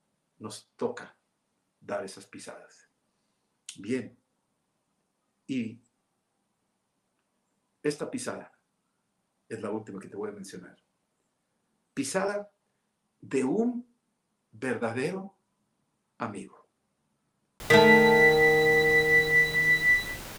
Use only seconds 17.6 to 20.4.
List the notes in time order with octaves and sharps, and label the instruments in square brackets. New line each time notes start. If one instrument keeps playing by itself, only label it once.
[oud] D#3 A3 [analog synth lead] B6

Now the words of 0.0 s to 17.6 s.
Nos toca dar esas pisadas. Bien. Y esta pisada es la última que te voy a mencionar. Pisada de un verdadero amigo.